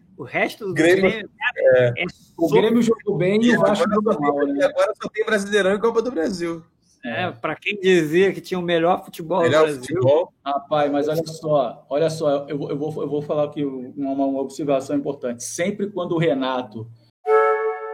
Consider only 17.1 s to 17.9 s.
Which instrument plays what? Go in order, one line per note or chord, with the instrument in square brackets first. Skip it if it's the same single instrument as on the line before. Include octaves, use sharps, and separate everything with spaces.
[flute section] A4 C#5 F#5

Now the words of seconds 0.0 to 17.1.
O resto do Grêmio, Grêmio é, é o Grêmio jogou bem e o Vasco jogou mal. Né? Agora só tem Brasileirão e Copa do Brasil. É, para quem dizia que tinha o melhor futebol melhor do Brasil. Futebol. Rapaz, mas olha só, olha só, eu, eu, vou, eu vou falar aqui uma, uma observação importante. Sempre quando o Renato